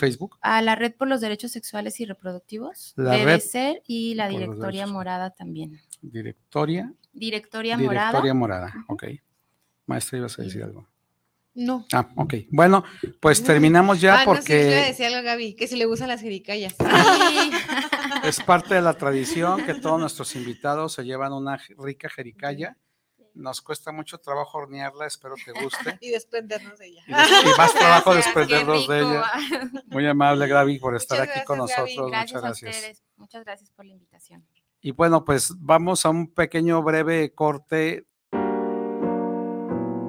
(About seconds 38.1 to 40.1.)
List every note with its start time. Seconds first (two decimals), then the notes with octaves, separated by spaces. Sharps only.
38.33 G3 A#3 D4 F#4 A#4
39.00 F#3 A#3 D4
39.69 A#2 F#3 B3 E4